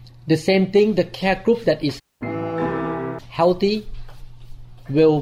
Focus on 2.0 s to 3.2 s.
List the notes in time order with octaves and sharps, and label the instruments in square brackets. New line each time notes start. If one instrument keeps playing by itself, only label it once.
[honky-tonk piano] A1 C7 [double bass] E3
[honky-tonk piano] C2 G#5 A6 [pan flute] G4